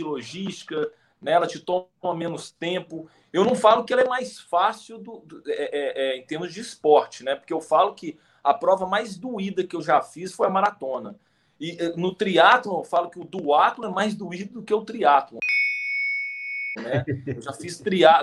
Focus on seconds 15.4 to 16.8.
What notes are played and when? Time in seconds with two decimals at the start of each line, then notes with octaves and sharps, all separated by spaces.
15.42 D#7
15.49 C#7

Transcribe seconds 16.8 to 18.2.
né? Eu já fiz tria,